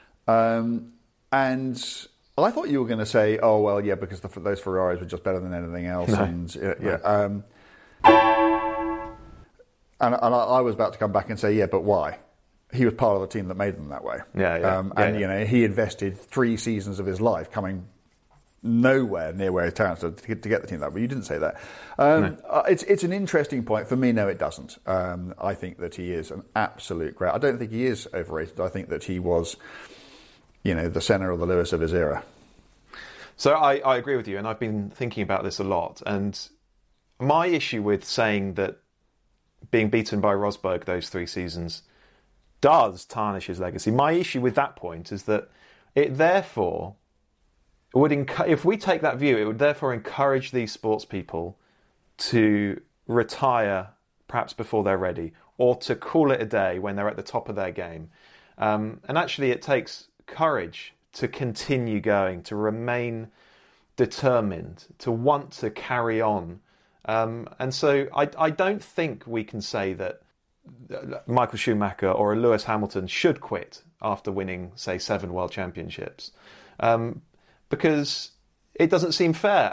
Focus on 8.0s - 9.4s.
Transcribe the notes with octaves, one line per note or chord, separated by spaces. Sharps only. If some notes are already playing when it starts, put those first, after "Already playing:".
E4 C#5 G5 A5 B5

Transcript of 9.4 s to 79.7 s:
and, and I, I was about to come back and say, "Yeah, but why?" He was part of the team that made them that way. Yeah, yeah. Um, Yeah, and yeah. you know, he invested three seasons of his life coming nowhere near where Terence did to get, to get the team that. But you didn't say that. Um, uh, It's it's an interesting point for me. No, it doesn't. Um, I think that he is an absolute great. I don't think he is overrated. I think that he was, you know, the Senna or the Lewis of his era. So I, I agree with you, and I've been thinking about this a lot. And my issue with saying that being beaten by Rosberg those three seasons does tarnish his legacy. My issue with that point is that it therefore would encu- if we take that view, it would therefore encourage these sports people to retire perhaps before they're ready, or to call it a day when they're at the top of their game. Um, and actually, it takes courage to continue going, to remain determined, to want to carry on. Um, and so, I, I don't think we can say that Michael Schumacher or a Lewis Hamilton should quit after winning, say, seven world championships, um, because it doesn't seem fair.